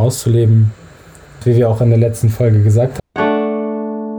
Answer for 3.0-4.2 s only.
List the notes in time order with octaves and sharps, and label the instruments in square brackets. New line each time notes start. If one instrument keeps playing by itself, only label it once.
[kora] A3 D4 C#5 F#5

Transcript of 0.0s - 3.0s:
auszuleben. Wie wir auch in der letzten Folge gesagt